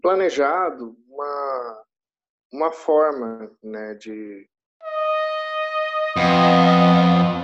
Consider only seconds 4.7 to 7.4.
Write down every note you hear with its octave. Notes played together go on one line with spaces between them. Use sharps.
D#5
F2 B3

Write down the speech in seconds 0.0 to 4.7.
planejado uma uma forma, né, de